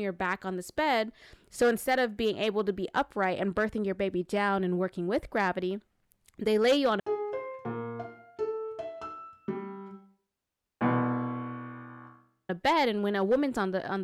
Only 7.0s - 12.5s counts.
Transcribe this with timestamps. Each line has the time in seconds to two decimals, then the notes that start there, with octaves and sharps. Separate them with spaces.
7.06 G#4
7.33 C5
7.65 A#2
7.99 F5
8.39 A4
8.79 E5
9.01 E6
9.48 G3
10.81 C2 B2